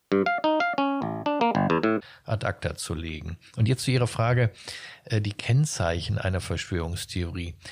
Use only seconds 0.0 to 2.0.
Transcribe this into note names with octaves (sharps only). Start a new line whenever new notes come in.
G2
F5
D#4
F5
C#4
A1
D4
A#3
G1
E2
A2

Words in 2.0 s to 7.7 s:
ad acta zu legen. Und jetzt zu Ihrer Frage, äh, die Kennzeichen einer Verschwörungstheorie.